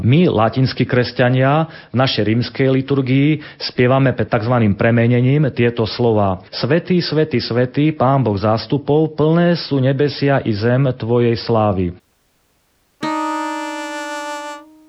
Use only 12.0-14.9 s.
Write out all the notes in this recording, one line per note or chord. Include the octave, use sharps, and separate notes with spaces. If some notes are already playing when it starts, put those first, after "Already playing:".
D4 D#4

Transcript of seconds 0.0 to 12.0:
My, latinskí kresťania, v našej rímskej liturgii spievame pred tzv. premenením tieto slova. Svetý, svetý, svetý, Pán Boh zástupov, plné sú nebesia i zem Tvojej slávy.